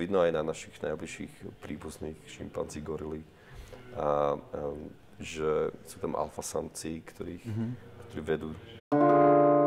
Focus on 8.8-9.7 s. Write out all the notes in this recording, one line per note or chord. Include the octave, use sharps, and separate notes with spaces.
D3
F4
G#4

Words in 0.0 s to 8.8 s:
vidno aj na našich najbližších príbuzných šimpanzí, gorily. A, a že sú tam alfa samci, ktorých, mm-hmm. ktorí vedú